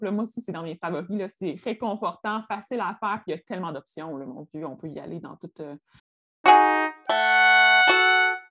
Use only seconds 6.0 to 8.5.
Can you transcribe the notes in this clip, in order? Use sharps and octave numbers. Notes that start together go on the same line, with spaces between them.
D#4 F#4 G#4
A3 F#5
F#4 A4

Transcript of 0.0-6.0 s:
moi aussi, c'est dans mes favoris. C'est réconfortant, facile à faire, puis il y a tellement d'options. Mon Dieu, on peut y aller dans toutes, euh,